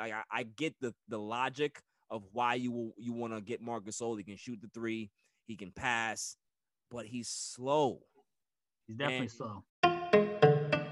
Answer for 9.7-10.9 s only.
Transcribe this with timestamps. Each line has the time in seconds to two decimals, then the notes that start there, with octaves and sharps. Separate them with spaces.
9.84 F4
10.13 G#3
10.43 D3
10.73 D4